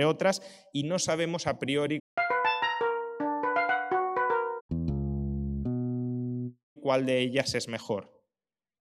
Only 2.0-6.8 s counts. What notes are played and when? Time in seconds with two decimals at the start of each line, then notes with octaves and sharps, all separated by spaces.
2.18 F5
2.30 B4
2.45 A5
2.62 A#5
2.81 A#4
3.20 D4
3.43 B4
3.56 F5
3.69 F#5
3.92 F#4
4.17 B4
4.30 A#4
4.71 E2
4.88 C#2
5.65 B2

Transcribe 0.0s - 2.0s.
otras, y no sabemos a priori